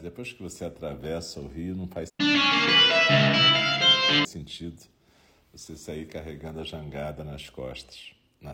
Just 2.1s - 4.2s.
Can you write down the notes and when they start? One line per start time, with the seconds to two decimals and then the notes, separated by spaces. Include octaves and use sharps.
2.20 D4
2.35 C#4
2.52 A#3
2.68 B4
2.91 E5
3.10 C#2
3.34 E4
3.55 F5
3.81 C5
4.09 D3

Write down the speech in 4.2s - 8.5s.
sentido você sair carregando a jangada nas costas. na